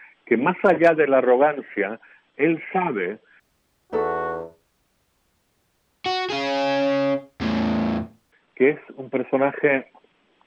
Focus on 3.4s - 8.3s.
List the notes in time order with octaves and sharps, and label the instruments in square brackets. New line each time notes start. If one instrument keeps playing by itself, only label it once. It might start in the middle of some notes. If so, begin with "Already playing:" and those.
[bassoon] E2 [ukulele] D#4 E4 A4 [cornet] F#4
[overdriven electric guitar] F#4
C#4 G#4
E2 A2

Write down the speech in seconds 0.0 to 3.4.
que más allá de la arrogancia, él sabe